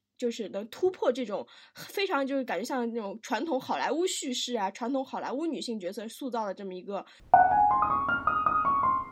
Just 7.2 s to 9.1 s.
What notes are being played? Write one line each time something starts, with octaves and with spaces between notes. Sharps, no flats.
F#5
G#5
C6
D#6
C#6
F6
D#6
D#6
C#6
C6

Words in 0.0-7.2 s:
就是能突破这种非常就是感觉像那种传统好莱坞叙事啊，传统好莱坞女性角色塑造的这么一个